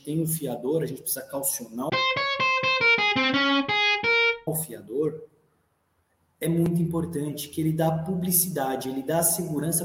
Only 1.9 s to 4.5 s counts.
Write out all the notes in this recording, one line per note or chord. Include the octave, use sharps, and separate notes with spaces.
C5
C#5
C5
C5
A#4
G#4
C4
C#4
G#4
A#4